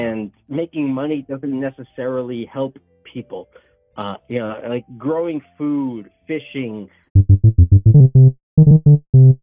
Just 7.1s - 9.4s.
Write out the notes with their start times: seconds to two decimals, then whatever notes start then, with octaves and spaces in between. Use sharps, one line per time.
7.15 G2
7.29 G2
7.44 A2
7.58 F2
7.72 G2
7.86 A2
7.94 D3
8.00 C3
8.15 C3
8.57 D#3
8.66 D3
8.71 D#3
8.86 D3
9.14 C3